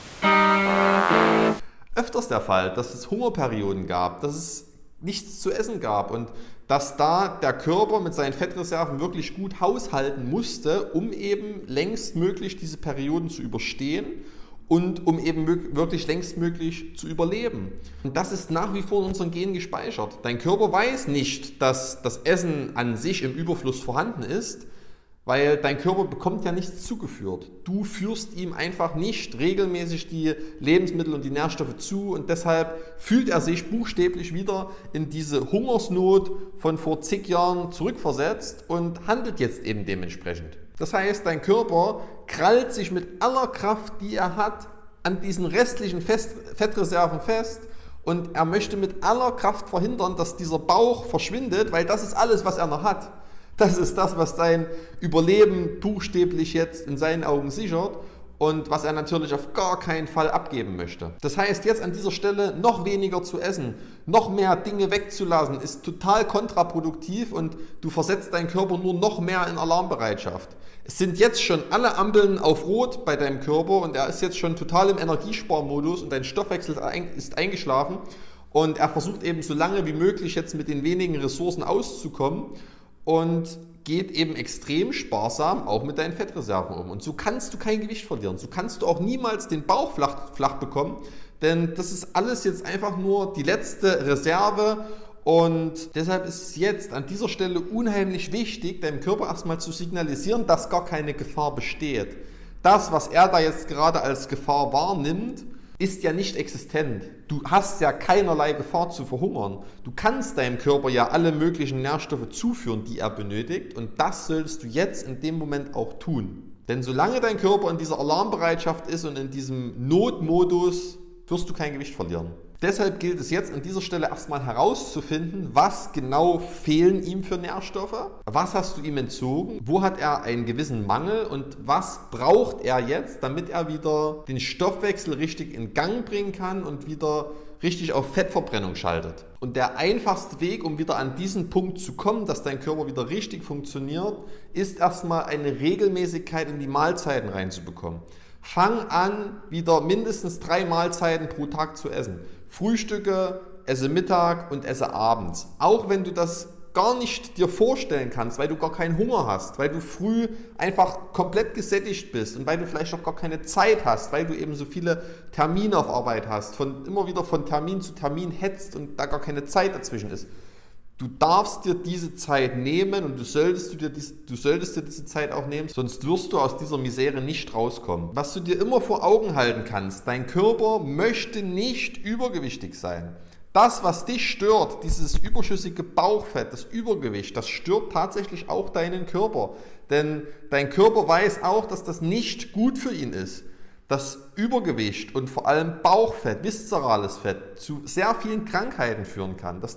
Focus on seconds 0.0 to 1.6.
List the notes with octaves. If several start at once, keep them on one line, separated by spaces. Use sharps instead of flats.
G3 D#4
F2
E3 A3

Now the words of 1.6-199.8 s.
öfters der Fall, dass es Hungerperioden gab, dass es nichts zu essen gab und dass da der Körper mit seinen Fettreserven wirklich gut haushalten musste, um eben längstmöglich diese Perioden zu überstehen und um eben wirklich längstmöglich zu überleben. Und das ist nach wie vor in unseren Genen gespeichert. Dein Körper weiß nicht, dass das Essen an sich im Überfluss vorhanden ist, weil dein Körper bekommt ja nichts zugeführt. Du führst ihm einfach nicht regelmäßig die Lebensmittel und die Nährstoffe zu und deshalb fühlt er sich buchstäblich wieder in diese Hungersnot von vor zig Jahren zurückversetzt und handelt jetzt eben dementsprechend. Das heißt, dein Körper krallt sich mit aller Kraft, die er hat, an diesen restlichen Fettreserven fest und er möchte mit aller Kraft verhindern, dass dieser Bauch verschwindet, weil das ist alles, was er noch hat. Das ist das, was sein Überleben buchstäblich jetzt in seinen Augen sichert und was er natürlich auf gar keinen Fall abgeben möchte. Das heißt, jetzt an dieser Stelle noch weniger zu essen, noch mehr Dinge wegzulassen, ist total kontraproduktiv und du versetzt deinen Körper nur noch mehr in Alarmbereitschaft. Es sind jetzt schon alle Ampeln auf Rot bei deinem Körper und er ist jetzt schon total im Energiesparmodus und dein Stoffwechsel ist eingeschlafen Und er versucht eben so lange wie möglich jetzt mit den wenigen Ressourcen auszukommen und geht eben extrem sparsam auch mit deinen Fettreserven um. Und so kannst du kein Gewicht verlieren. So kannst du auch niemals den Bauch flach, flach bekommen, denn das ist alles jetzt einfach nur die letzte Reserve und deshalb ist es jetzt an dieser Stelle unheimlich wichtig, deinem Körper erstmal zu signalisieren, dass gar keine Gefahr besteht. Das, was er da jetzt gerade als Gefahr wahrnimmt, ist ja nicht existent. Du hast ja keinerlei Gefahr zu verhungern. Du kannst deinem Körper ja alle möglichen Nährstoffe zuführen, die er benötigt. Und das solltest du jetzt in dem Moment auch tun. Denn solange dein Körper in dieser Alarmbereitschaft ist und in diesem Notmodus, wirst du kein Gewicht verlieren. Deshalb gilt es jetzt an dieser Stelle erstmal herauszufinden, was genau fehlen ihm für Nährstoffe, was hast du ihm entzogen, wo hat er einen gewissen Mangel? Und was braucht er jetzt, damit er wieder den Stoffwechsel richtig in Gang bringen kann und wieder richtig auf Fettverbrennung schaltet. Und der einfachste Weg, um wieder an diesen Punkt zu kommen, dass dein Körper wieder richtig funktioniert, ist erstmal eine Regelmäßigkeit in die Mahlzeiten reinzubekommen. Fang an, wieder mindestens drei Mahlzeiten pro Tag zu essen. Frühstücke, esse Mittag und esse abends. Auch wenn du das gar nicht dir vorstellen kannst, weil du gar keinen Hunger hast, weil du früh einfach komplett gesättigt bist und weil du vielleicht auch gar keine Zeit hast, weil du eben so viele Termine auf Arbeit hast, von immer wieder von Termin zu Termin hetzt und da gar keine Zeit dazwischen ist. Du darfst dir diese Zeit nehmen und du solltest, du dir, diese, du solltest dir diese Zeit auch nehmen, sonst wirst du aus dieser Misere nicht rauskommen. Was du dir immer vor Augen halten kannst, dein Körper möchte nicht übergewichtig sein. Das, was dich stört, dieses überschüssige Bauchfett, das Übergewicht, das stört tatsächlich auch deinen Körper. Denn dein Körper weiß auch, dass das nicht gut für ihn ist dass Übergewicht und vor allem Bauchfett, viszerales Fett zu sehr vielen Krankheiten führen kann, dass